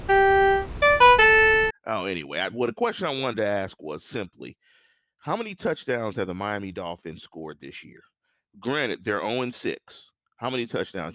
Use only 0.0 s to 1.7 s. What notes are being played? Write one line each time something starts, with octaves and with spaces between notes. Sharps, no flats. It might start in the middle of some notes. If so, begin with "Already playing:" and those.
G4
D5
B4
A4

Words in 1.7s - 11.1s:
Oh, anyway, I, well, the question I wanted to ask was simply, how many touchdowns have the Miami Dolphins scored this year? Granted, they're 0 6. How many touchdowns?